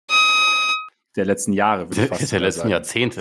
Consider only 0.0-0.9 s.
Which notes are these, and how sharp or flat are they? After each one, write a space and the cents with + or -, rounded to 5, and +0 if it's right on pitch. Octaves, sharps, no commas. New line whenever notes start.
D#6 +25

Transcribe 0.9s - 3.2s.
Der letzten Jahre, würde ich fast Der letzten sagen. Jahrzehnte.